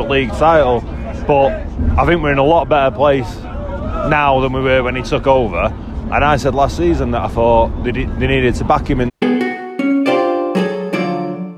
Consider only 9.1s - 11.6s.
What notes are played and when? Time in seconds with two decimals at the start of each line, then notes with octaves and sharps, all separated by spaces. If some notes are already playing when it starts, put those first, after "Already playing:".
9.22 B3 G#4 A4
9.41 F#4
9.79 C#4
10.06 D4 F4 G4 C5 D5
10.55 F#3 G#4 A4
10.93 D3 F3 F#3 F4 D5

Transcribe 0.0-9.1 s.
a league title, but I think we're in a lot better place now than we were when he took over. And I said last season that I thought they, they needed to back him in